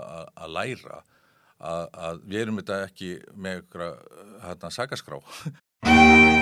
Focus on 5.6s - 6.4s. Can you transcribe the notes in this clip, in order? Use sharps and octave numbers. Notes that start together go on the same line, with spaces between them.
D#2 G5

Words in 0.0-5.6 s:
að læra að, að við erum þetta ekki með eitthvað hérna sagaskrá